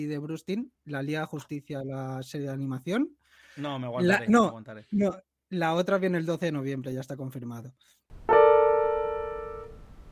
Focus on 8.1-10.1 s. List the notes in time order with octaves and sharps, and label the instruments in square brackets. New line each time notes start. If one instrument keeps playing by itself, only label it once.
[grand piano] A4 A#4 D5